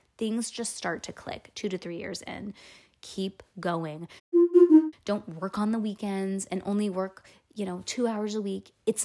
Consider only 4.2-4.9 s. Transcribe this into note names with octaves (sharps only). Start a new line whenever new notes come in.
F4
F4
D#4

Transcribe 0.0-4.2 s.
Things just start to click two to three years in. Keep going.